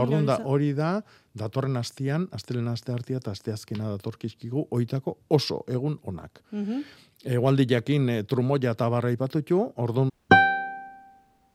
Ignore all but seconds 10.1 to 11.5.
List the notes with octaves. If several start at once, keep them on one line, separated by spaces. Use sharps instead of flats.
G5